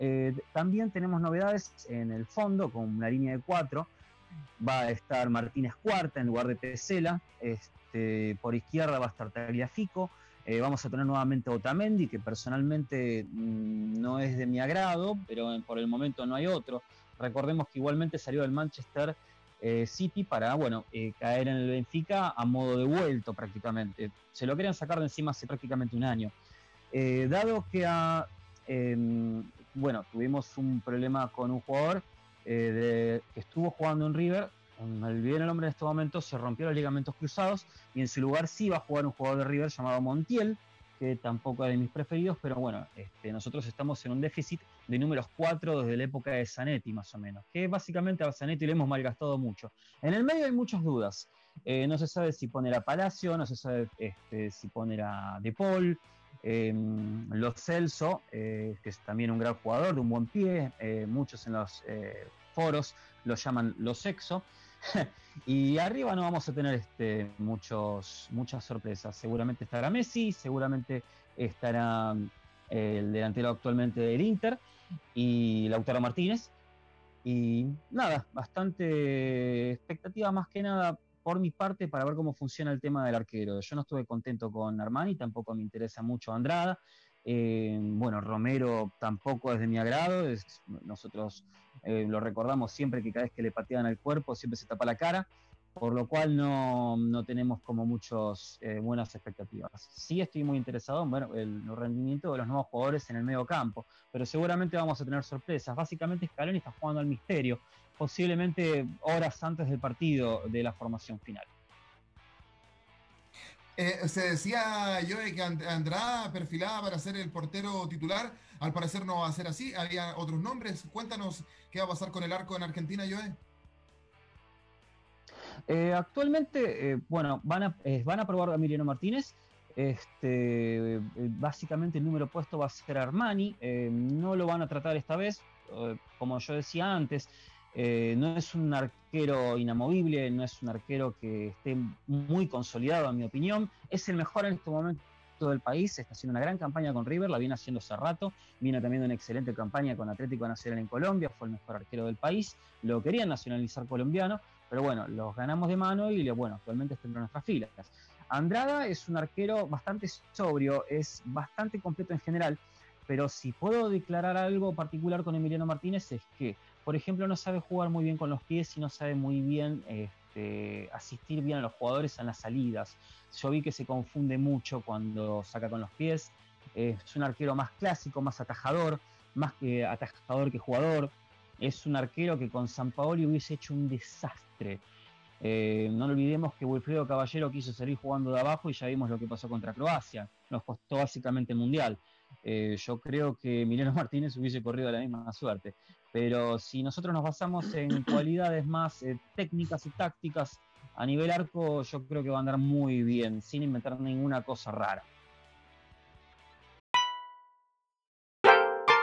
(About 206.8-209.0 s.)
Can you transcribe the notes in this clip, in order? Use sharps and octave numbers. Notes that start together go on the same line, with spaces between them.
B5
G4 A4 A#4 C5 F5 G5
A#4 A5 C6 D6